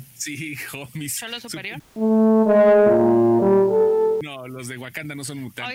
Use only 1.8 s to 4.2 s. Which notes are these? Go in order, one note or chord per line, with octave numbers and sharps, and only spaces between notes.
A3
G#3
A#2
G3
A4